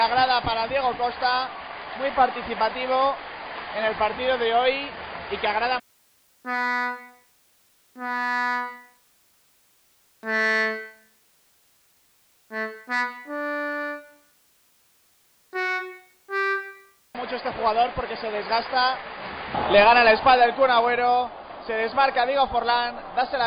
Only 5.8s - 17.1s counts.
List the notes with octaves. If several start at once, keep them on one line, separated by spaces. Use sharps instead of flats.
B3
B3
A3
A3
B3
D4
F#4
G4